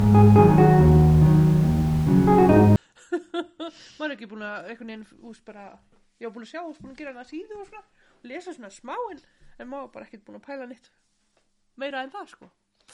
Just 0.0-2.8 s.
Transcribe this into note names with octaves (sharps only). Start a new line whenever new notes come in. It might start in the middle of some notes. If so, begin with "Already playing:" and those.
Already playing: G#2
G#4
D#3 F#3 G#4
F#4
D#2
D#3 F#3
D#2
C#3 F#3
G#4
F#4
G#2 D#4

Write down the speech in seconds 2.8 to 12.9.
Maður er ekki búin að, einhvern veginn, ús bara, ég var búin að sjá, ús búin að gera hana síðu og svona, lesa svona smá en, maður bara ekkert búin að pæla nýtt meira en það, sko.